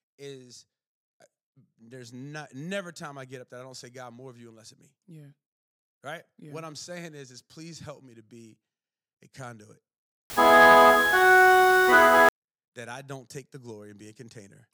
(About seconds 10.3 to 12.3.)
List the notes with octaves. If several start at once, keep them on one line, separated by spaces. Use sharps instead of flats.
G#3 B3 E4 G#4 G#5
F#4 F#5
B3 E4 G#4 B4 B5
G#4 G#5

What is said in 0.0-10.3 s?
is uh, there's not never time I get up that I don't say, God, more of you and less of me Yeah. right? Yeah. What I'm saying is, is please help me to be a conduit.